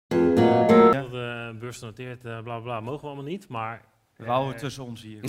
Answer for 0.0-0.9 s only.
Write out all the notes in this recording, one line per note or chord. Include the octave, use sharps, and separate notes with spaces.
F2 G#4 B4
A#2 F#3 D#5 F5
F#3 A3 A#3 F4 A#4 E6